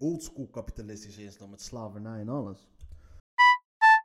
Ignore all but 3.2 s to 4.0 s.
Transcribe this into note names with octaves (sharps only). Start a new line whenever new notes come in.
B5
A5